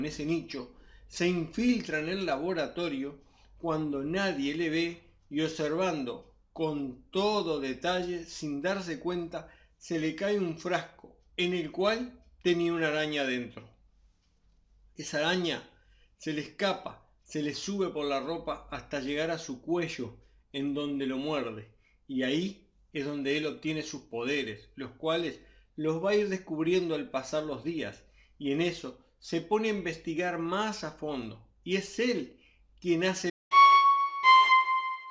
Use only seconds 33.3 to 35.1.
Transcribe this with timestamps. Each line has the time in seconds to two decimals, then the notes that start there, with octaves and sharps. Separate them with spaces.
33.53 C#6
34.25 C6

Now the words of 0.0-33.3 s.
en ese nicho, se infiltra en el laboratorio cuando nadie le ve y observando con todo detalle, sin darse cuenta, se le cae un frasco en el cual tenía una araña dentro. Esa araña se le escapa, se le sube por la ropa hasta llegar a su cuello, en donde lo muerde, y ahí es donde él obtiene sus poderes, los cuales los va a ir descubriendo al pasar los días, y en eso se pone a investigar más a fondo, y es él quien hace